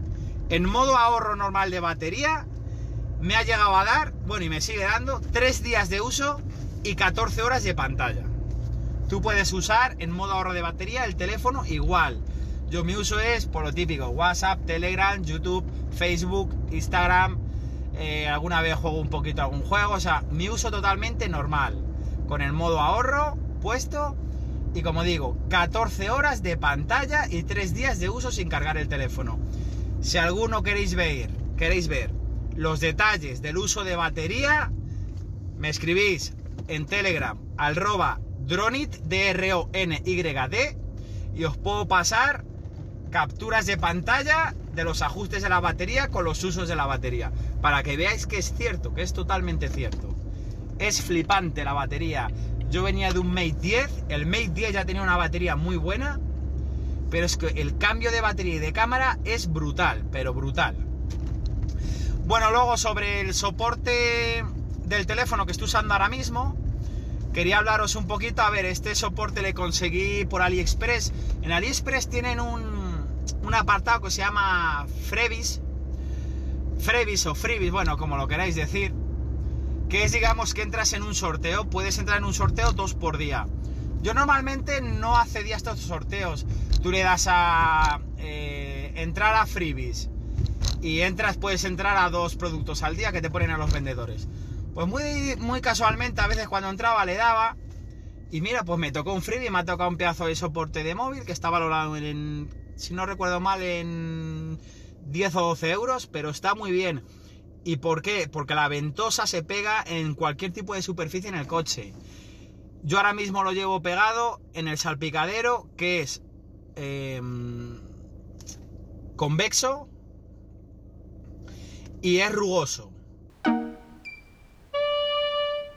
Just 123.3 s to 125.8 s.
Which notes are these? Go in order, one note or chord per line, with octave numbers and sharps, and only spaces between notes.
A#3 D#4 F#5
D7
D5